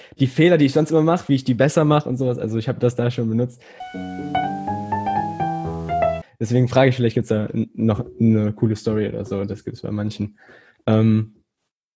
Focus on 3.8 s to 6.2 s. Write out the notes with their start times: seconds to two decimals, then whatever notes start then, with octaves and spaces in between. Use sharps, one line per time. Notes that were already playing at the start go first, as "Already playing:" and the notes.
Already playing: F#5
3.94 F#2
4.19 D3
4.35 F#5
4.43 G3 G5
4.67 G#2 G#5
4.92 G#2 A5
5.06 G5
5.16 E3 G#5
5.40 E3 G5
5.65 E2
5.89 E2 F5
6.02 E5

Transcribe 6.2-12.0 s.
Deswegen frage ich, vielleicht gibt es da noch eine coole Story oder so. Das gibt es bei manchen. Ähm,